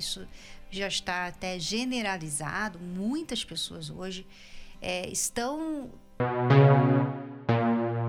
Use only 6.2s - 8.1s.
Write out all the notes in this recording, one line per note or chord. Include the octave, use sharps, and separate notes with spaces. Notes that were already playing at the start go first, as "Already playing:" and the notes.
Already playing: B2
C#3
A#2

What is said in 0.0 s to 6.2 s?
isso já está até generalizado, muitas pessoas hoje é, estão